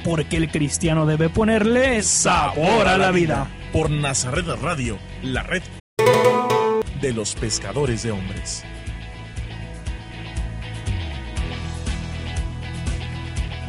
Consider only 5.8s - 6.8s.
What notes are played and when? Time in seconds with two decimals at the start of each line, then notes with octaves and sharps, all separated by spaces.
5.99 A3
6.06 B3
6.13 A3
6.24 B3
6.50 A3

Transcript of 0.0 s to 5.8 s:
Porque el cristiano debe ponerle sabor a la vida. Por Nazaret Radio, la red